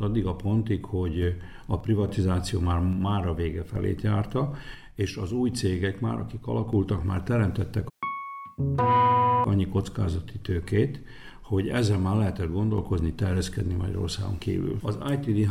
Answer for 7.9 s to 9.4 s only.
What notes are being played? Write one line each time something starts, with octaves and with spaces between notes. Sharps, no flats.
C#6
E2 C#3
G2 A#2 B3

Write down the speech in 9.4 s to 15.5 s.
annyi kockázati tőkét, hogy ezzel már lehetett gondolkozni, terjeszkedni Magyarországon kívül. Az ITD